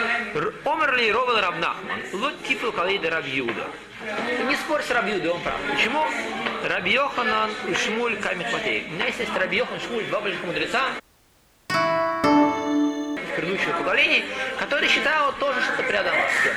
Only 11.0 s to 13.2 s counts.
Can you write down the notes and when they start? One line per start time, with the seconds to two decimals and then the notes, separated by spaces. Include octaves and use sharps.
11.70 E4 F#4
12.24 D4 A4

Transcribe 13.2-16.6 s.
предыдущего поколения, которые считают тоже, что это приадамасское.